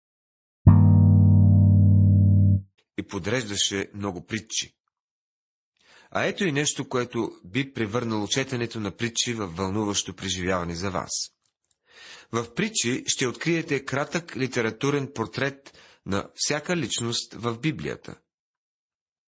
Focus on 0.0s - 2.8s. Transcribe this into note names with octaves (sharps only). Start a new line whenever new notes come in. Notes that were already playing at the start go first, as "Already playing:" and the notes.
G2 D#3 A#3